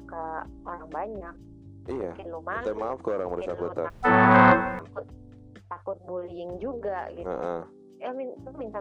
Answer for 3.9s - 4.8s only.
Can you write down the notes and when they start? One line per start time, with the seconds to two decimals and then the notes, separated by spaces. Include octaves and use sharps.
4.04 A2 F#3 B3 A4
4.34 C5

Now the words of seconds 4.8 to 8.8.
takut takut bullying juga gitu Heeh. ya min- lu minta